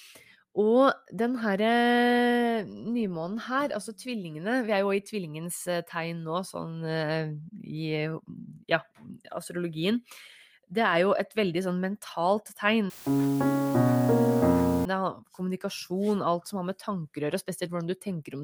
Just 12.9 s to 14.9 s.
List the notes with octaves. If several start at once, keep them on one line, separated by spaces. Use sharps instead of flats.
C#3
C#4
B2
A#3
F2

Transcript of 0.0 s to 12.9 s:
Og den her eh, nymånen her, altså tvillingene Vi er jo i tvillingens eh, tegn nå, sånn eh, i ja, astrologien. det er jo et veldig sånn mentalt tegn.